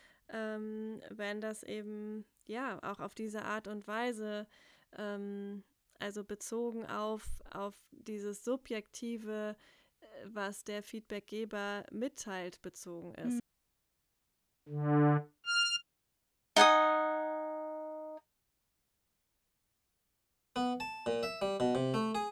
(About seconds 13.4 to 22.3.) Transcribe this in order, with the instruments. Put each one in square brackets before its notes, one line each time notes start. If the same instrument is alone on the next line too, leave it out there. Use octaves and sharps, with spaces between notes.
[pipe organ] D3
F6
[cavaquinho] D#4 F#5 G#5 D#6
[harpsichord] B3
A5
A#2
E5
G3
B2
C3
A3
G#4